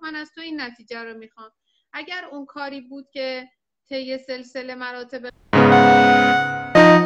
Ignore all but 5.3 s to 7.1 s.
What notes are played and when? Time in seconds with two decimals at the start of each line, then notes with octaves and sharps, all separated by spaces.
5.53 G#2 C#3 B3
5.72 F#5
6.75 F3 D#4 D#5